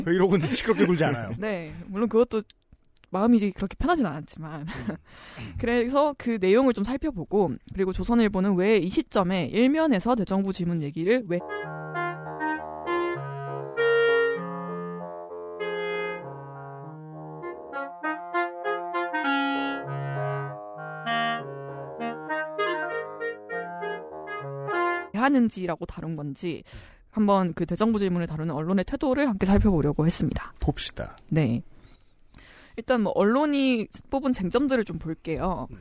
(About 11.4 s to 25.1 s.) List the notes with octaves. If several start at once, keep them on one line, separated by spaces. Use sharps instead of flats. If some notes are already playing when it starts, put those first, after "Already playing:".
Already playing: D#2
G#4
D#3
D#2 F4
D#2
D#4
D#2
C#2 F4
C#3
C#2
C#3 A#4
C#3
F3
F2
F2
F2
F3 G#4
D#2
C#3
D#3
D#3
D#2
C#2 F4
F3 C#4
F3 D#4
F3 F4
F3 G#4
F3 F4
D#4
F3 C#4
C#2
C#3
G#2
G#2
D#3
D#2 A#3
C#3
D#2
D#3 A#3
D#3 D#4
D#3 G#4
F4
D#4
F4
G#2 A#4
G#2 A#4
F3 A#4
D#2 G#4
D#2
G#4
C#3
G#4
D#2 F4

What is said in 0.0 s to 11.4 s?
회의록은 시끄럽게 굴지 않아요. 네, 물론 그것도 마음이 그렇게 편하진 않았지만 그래서 그 내용을 좀 살펴보고 그리고 조선일보는 왜 이 시점에 일면에서 대정부 질문 얘기를 왜